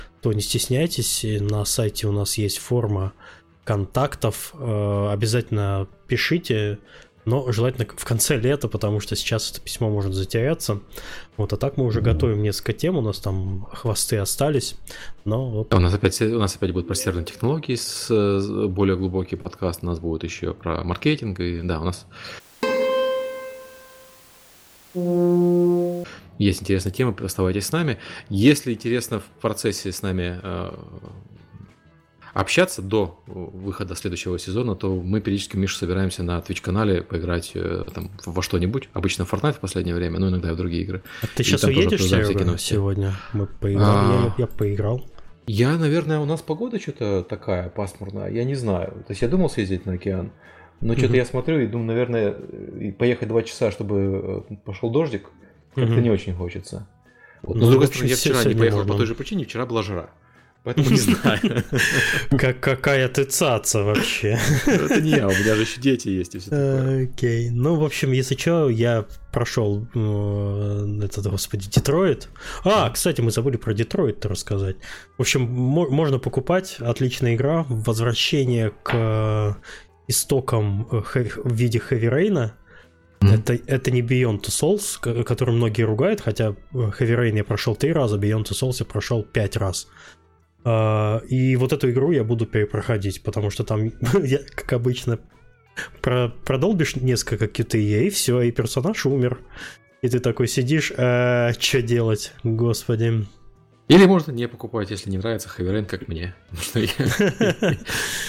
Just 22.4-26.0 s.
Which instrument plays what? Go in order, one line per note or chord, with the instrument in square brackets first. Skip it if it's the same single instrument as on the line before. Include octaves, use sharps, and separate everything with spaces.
[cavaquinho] C5
[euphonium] F3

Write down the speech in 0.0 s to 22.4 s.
то не стесняйтесь. На сайте у нас есть форма контактов. Обязательно пишите но желательно в конце лета, потому что сейчас это письмо может затеряться. Вот, а так мы уже mm-hmm. готовим несколько тем, у нас там хвосты остались, но вот. У нас опять, у нас опять будет про серверные технологии, с, более глубокий подкаст, у нас будет еще про маркетинг, и да, у нас